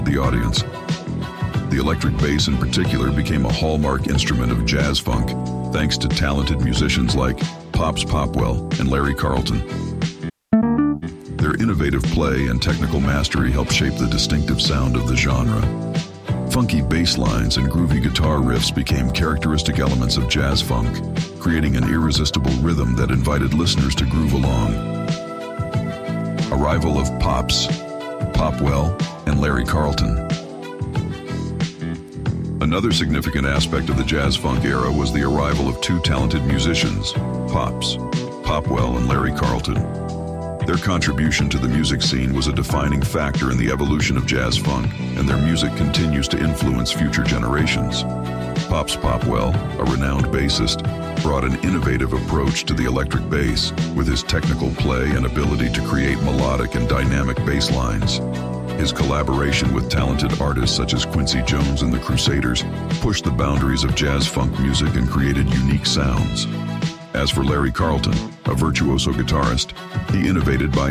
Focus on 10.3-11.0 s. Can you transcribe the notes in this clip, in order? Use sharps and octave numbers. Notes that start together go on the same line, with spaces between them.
A3
D2 A#3
D4